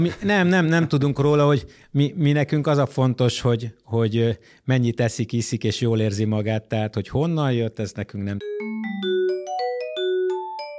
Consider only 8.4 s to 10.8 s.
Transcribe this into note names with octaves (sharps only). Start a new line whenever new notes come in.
G#4
A3
G3
F#4
D5
F#5
B4
D#5
F#4
A5
D5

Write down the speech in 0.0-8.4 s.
Ami, ami, nem, nem, nem tudunk róla, hogy mi, mi nekünk az a fontos, hogy, hogy mennyit eszik, iszik és jól érzi magát, tehát hogy honnan jött, ezt nekünk nem